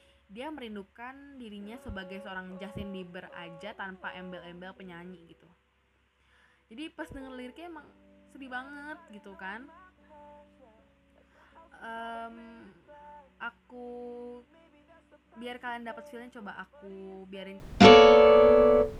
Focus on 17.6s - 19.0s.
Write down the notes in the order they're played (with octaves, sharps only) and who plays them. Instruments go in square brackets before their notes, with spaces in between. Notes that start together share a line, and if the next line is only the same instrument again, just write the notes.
[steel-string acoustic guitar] A#3 B3 A4 C#5 D5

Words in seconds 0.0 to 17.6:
dia merindukan dirinya sebagai seorang Justin Bieber aja tanpa embel-embel penyanyi gitu. Jadi pas denger liriknya emang sedih banget gitu kan biar kalian dapat feelnya coba aku biarin